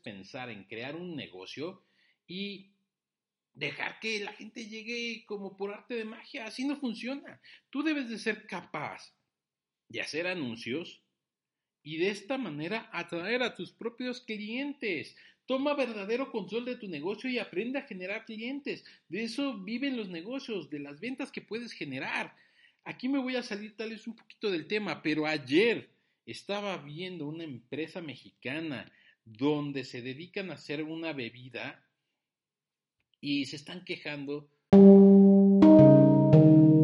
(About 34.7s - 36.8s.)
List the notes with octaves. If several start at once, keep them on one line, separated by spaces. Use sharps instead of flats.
G3
D#4
C#3
D#3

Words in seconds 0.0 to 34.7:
pensar en crear un negocio y dejar que la gente llegue como por arte de magia. Así no funciona. Tú debes de ser capaz de hacer anuncios y de esta manera atraer a tus propios clientes. Toma verdadero control de tu negocio y aprende a generar clientes. De eso viven los negocios, de las ventas que puedes generar. Aquí me voy a salir tal vez un poquito del tema, pero ayer estaba viendo una empresa mexicana donde se dedican a hacer una bebida y se están quejando